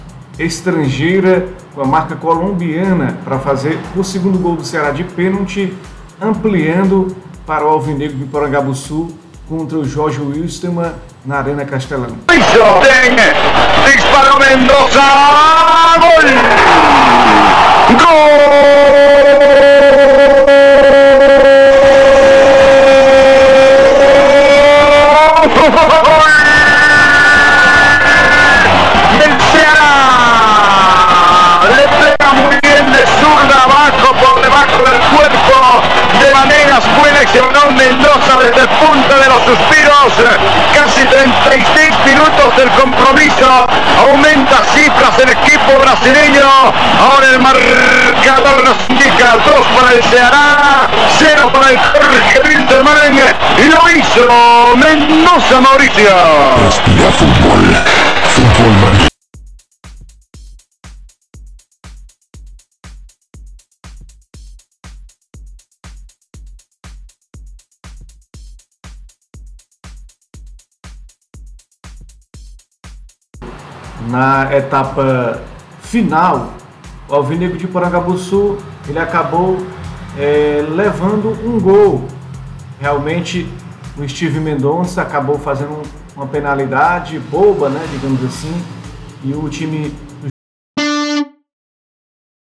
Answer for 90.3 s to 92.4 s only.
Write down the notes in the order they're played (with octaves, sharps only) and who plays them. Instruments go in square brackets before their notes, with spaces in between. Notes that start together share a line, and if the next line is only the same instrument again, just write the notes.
[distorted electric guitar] D4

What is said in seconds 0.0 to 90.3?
estrangeira, com a marca colombiana para fazer o segundo gol do Ceará de pênalti, ampliando para o Alvinegro de Porangabuçu contra o Jorge Wilstermann na Arena Castelão. Disparou Mendoza! Gol! Desde el punto de los suspiros, casi 36 minutos del compromiso, aumenta cifras el equipo brasileño, ahora el marcador nos indica 2 para el Ceará, 0 para el Jorge Wilterman y lo hizo Mendoza Mauricio. Respira fútbol, fútbol na etapa final, o Alvinegro de Porangabuçu ele acabou é, levando um gol. Realmente o Steve Mendonça acabou fazendo uma penalidade boba, né, digamos assim, e o time do